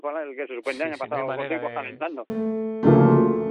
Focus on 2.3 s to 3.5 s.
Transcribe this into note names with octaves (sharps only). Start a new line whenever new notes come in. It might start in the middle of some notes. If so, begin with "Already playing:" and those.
Already playing: A3
D2 C#3 F3 A3 A#3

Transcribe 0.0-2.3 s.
Es el que se supone sí, año pasado manera, calentando.